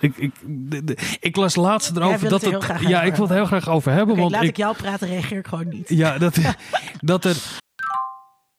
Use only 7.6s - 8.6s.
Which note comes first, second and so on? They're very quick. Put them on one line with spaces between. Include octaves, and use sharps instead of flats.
G6 E6 D6 G5 C6